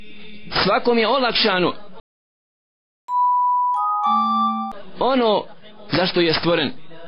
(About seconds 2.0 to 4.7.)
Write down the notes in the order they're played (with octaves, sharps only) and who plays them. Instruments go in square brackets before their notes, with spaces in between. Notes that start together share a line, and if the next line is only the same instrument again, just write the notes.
[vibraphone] B5
G#5 D#6
[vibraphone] A3 G5 [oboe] D6